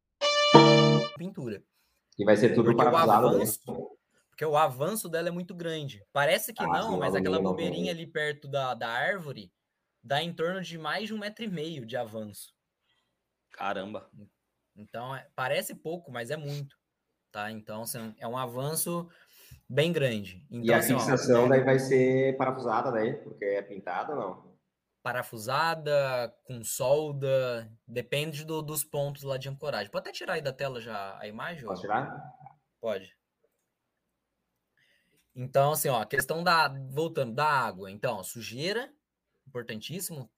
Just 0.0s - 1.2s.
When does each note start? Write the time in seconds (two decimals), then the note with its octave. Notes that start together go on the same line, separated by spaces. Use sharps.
0.21 D5
0.54 D2 E4 A#4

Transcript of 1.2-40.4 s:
pintura. E vai ser tudo para avanço, porque o avanço dela é muito grande. Parece que ah, não, mas aquela bobeirinha ali perto da, da árvore dá em torno de mais de um metro e meio de avanço. Caramba. Então, é, parece pouco, mas é muito. Tá? Então, assim, é um avanço bem grande. Então, e a assim, fixação ó, daí vai ser parafusada daí, porque é pintada ou não? Parafusada, com solda, depende do, dos pontos lá de ancoragem. Pode até tirar aí da tela já a imagem? Posso tirar? Pode. Então, assim, ó, a questão da. Voltando, da água. Então, sujeira, importantíssimo,